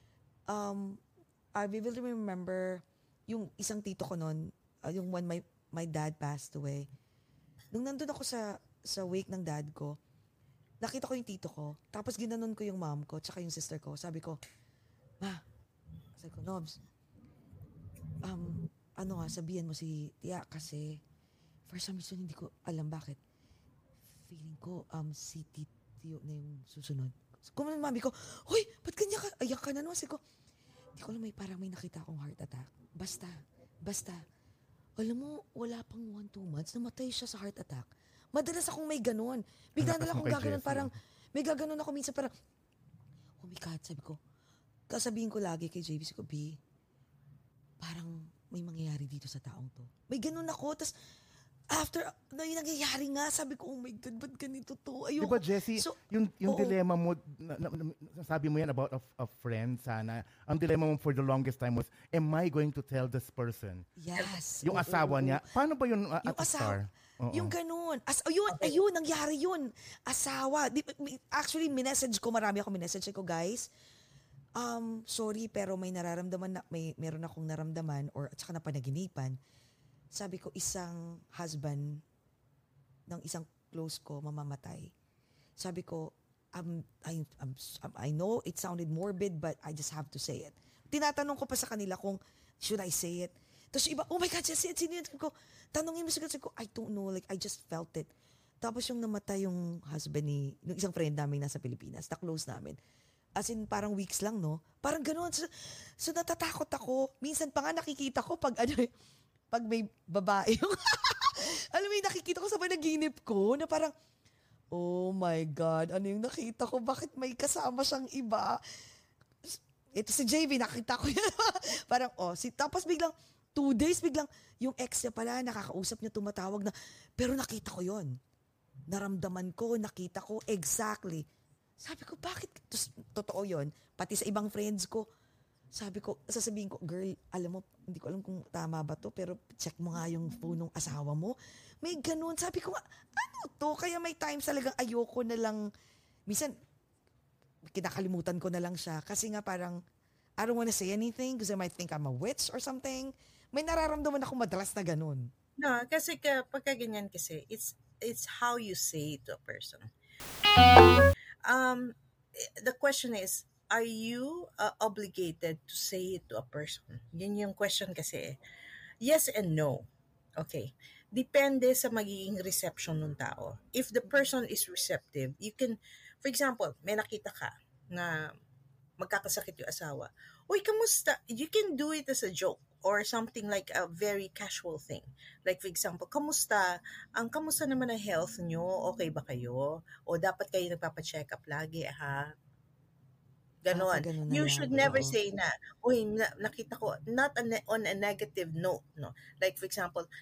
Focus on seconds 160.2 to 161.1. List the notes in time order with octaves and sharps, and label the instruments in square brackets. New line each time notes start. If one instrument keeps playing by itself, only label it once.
[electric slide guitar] G#4
[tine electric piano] F2 [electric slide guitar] B3 [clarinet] F#5
[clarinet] F4 [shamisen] A4 G5
[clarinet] C#5